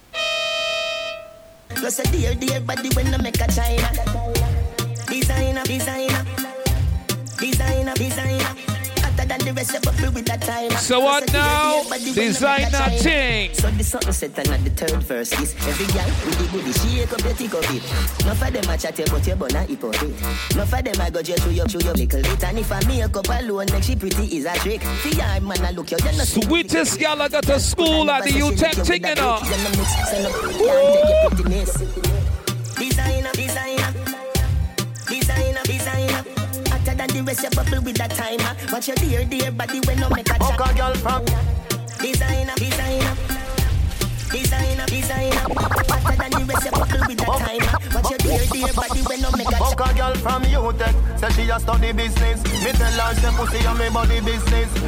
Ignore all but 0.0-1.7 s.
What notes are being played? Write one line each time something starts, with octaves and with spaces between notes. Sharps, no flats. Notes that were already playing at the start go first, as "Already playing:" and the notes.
D#5 E5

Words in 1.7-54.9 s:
Plus a dear, dear body when I make a China. Designer, designer, designer, designer. So what now? Designer thing. So the something set and at the third verse is every girl with the goodie shake up your tick up it. Enough of them a chat about your bun a hip up it. Enough of them a go just through your through your little bit. And if I make up alone, make she pretty is a trick. See ya man, I look you, you know Sweetest gal I got to school at the UTech thing, you know. Designer, Watch your dear, dear body when no make a chat. A girl from Designer, designer, designer, designer. Hotter than the rest, you bubble with that timer. Watch your dear, dear body when no make a Fuck a girl from UTech Say she a study business. Me tell her say pussy a me body business.